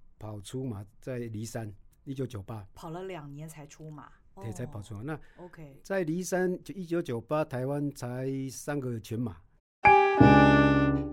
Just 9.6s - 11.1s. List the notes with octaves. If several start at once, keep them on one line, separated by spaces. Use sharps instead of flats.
G4 G#5 D7
C#2 D4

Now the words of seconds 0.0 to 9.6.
跑出马，在骊山一九九八。跑了两年才出马，对，才跑出马。那 OK，在骊山就一九九八台湾才三个全马